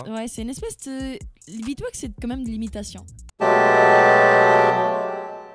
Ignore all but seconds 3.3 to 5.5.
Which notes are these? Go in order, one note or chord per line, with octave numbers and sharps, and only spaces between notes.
B2 F#3 G#3 A3 G4 A5